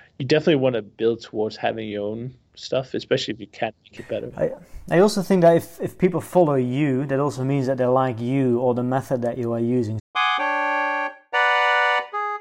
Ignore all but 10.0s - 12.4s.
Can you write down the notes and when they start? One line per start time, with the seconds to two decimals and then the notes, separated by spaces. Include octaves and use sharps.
10.16 F#5 G#5 C6 D6 D#6
10.39 D4 C#5 G5
11.33 B4 D5 F#5 A#5
12.13 G#4